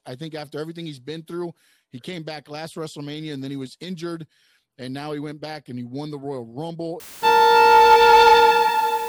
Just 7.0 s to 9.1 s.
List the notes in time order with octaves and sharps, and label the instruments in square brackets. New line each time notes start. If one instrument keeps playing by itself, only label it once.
[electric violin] A#4 A5